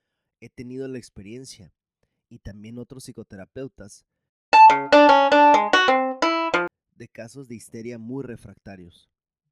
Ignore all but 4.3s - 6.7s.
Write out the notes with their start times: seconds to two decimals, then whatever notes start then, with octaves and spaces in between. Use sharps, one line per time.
4.53 A5
4.70 C#3
4.92 D4
5.09 C#4
5.32 D4
5.54 G#3
5.73 F#4
5.88 C4
6.22 E4
6.54 F3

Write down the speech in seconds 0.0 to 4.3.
he tenido la experiencia, y también otros psicoterapeutas,